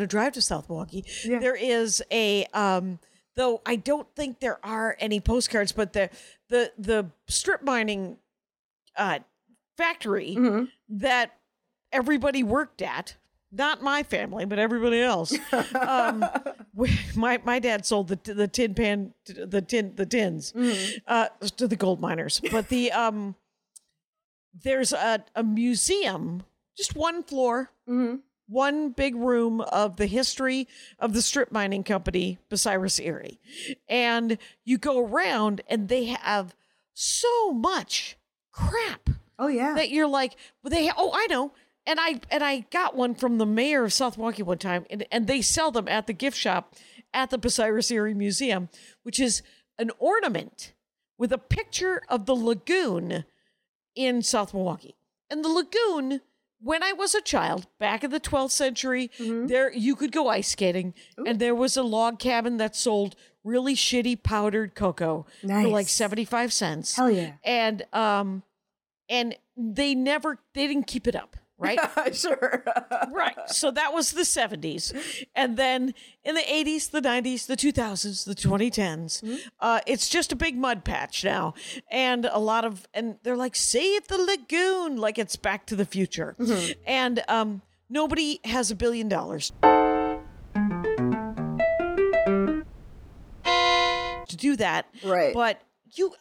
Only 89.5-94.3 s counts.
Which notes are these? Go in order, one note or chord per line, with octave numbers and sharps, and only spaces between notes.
D#4 A4 C5 F#5 A5
G#3
F3
A4
B2
A3
D#2
E5
F4
G4
E5
G3
D#4
F4 B4